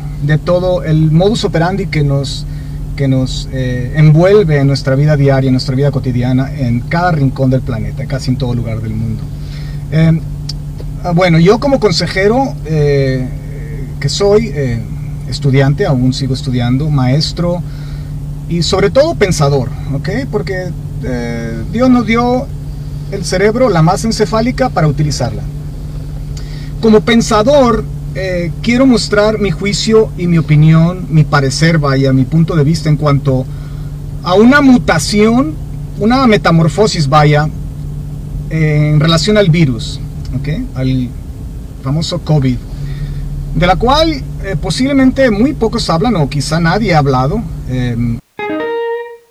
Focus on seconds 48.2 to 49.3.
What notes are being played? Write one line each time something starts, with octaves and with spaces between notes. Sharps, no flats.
G#4
D#4
A#4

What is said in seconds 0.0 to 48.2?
de todo el modus operandi que nos que nos eh, envuelve en nuestra vida diaria, en nuestra vida cotidiana, en cada rincón del planeta, casi en todo lugar del mundo. Eh, ah, bueno, yo como consejero eh, que soy, estudiante, aún sigo estudiando, maestro y sobre todo pensador, ¿ok? Porque Dios nos dio el cerebro, la masa encefálica, para utilizarla. Como pensador, eh, quiero mostrar mi juicio y mi opinión, mi parecer, vaya, mi punto de vista en cuanto a una mutación, una metamorfosis, vaya, en relación al virus, al famoso COVID, de la cual eh, posiblemente muy pocos hablan o quizá nadie ha hablado. Em,